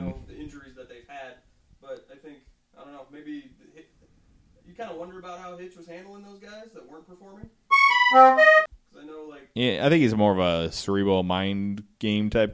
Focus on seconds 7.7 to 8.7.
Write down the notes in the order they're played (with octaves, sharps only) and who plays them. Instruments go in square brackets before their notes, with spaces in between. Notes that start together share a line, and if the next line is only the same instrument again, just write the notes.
[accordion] C#6
B5
C4
D#5